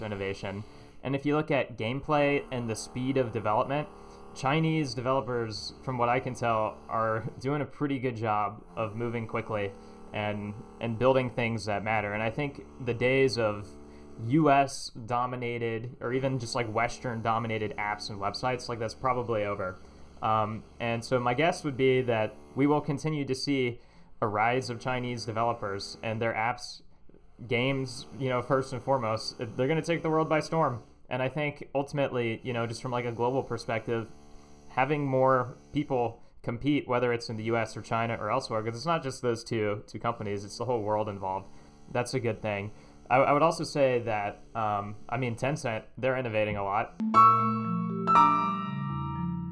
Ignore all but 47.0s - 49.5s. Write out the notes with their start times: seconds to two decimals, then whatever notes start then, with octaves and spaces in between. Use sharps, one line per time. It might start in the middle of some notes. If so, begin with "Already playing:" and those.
Already playing: A3
47.14 A#2 C#6 E6
47.40 A3
47.65 F3
47.90 G4
48.07 E6
48.15 D4 A#5 D6
48.40 G3
48.65 C#3
48.90 E2
49.15 F3